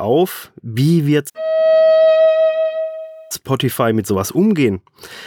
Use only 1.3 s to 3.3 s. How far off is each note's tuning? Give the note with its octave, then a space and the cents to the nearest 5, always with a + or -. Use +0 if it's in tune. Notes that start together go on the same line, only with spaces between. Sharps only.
D#5 +45